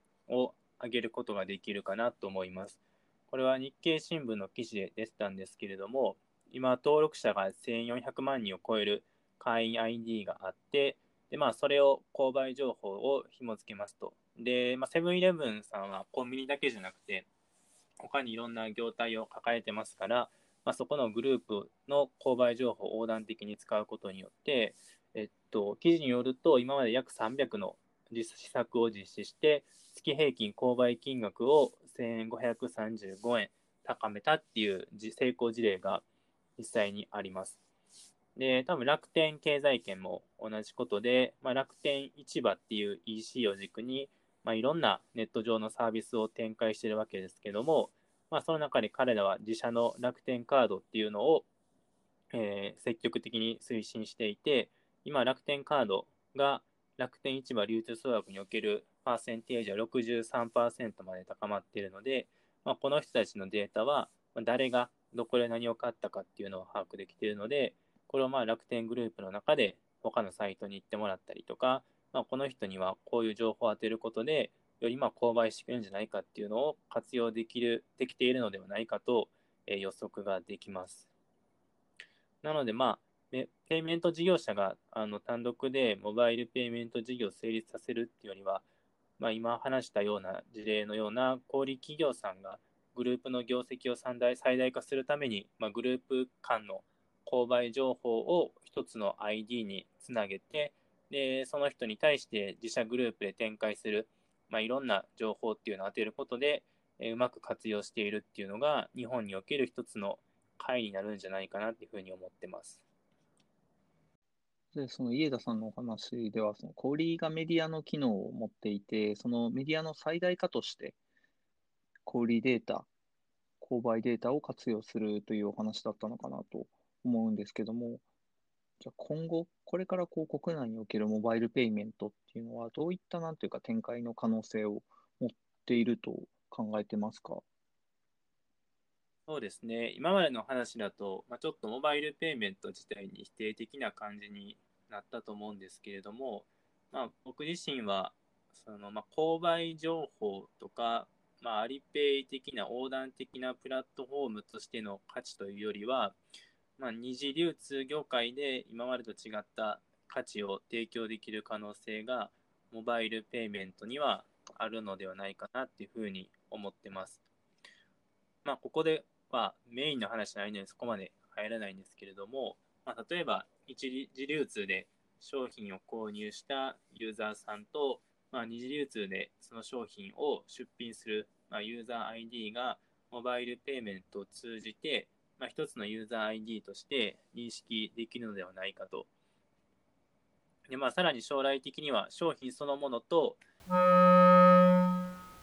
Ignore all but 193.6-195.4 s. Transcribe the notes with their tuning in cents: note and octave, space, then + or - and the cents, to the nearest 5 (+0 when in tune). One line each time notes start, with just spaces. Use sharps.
F#3 -40